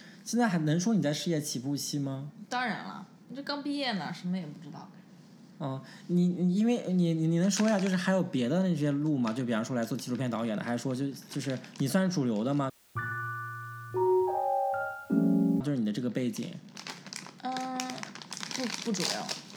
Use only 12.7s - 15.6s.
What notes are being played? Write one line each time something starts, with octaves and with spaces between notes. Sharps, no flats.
A#2 D6 F#6 A6
F#4 A#5
C#5 D#5 G5 G#5
F6
F3 G3 A3 A#3 C#4 G4